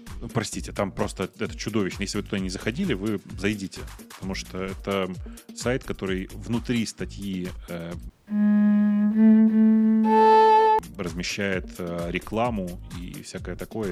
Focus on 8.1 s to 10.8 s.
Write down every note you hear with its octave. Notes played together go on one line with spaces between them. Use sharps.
G#3
A3
A3
A4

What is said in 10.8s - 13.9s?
размещает э, рекламу и всякое такое.